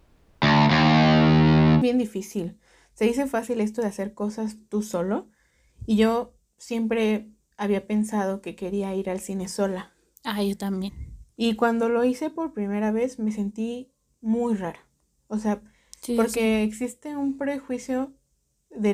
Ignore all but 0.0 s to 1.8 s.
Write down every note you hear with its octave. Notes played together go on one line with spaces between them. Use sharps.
D2
D#2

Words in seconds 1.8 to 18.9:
bien difícil. Se dice fácil esto de hacer cosas tú solo. Y yo siempre había pensado que quería ir al cine sola. Ah, yo también. Y cuando lo hice por primera vez me sentí muy rara. O sea, Sí, porque existe un prejuicio de